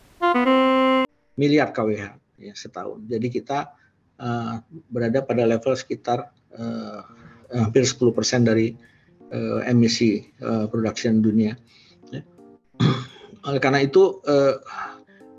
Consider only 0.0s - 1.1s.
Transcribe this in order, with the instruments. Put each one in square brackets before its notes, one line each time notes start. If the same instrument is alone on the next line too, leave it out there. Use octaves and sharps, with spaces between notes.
[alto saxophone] F4
B3
C4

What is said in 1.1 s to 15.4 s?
miliar KWH ya setahun. Jadi kita uh, berada pada level sekitar uh, hampir 10% dari uh, emisi uh, production dunia. Ya. Oleh karena itu uh,